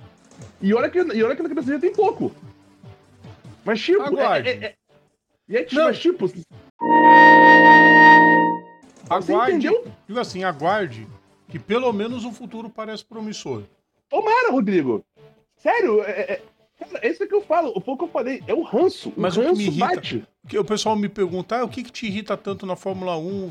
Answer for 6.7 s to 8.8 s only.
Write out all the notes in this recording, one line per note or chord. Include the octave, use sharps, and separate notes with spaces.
A#1 F3 D#4 A#5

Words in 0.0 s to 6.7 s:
E olha que, e olha que na cabeça dele tem pouco. Mas tipo, é, Aguarde. é, é, e é, tipo, mas, tipo, você